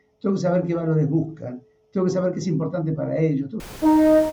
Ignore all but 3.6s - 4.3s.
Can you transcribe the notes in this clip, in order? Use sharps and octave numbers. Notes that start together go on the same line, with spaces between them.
D#4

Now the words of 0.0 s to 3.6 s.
tengo que saber qué valores buscan, tengo que saber qué es importante para ellos, tengo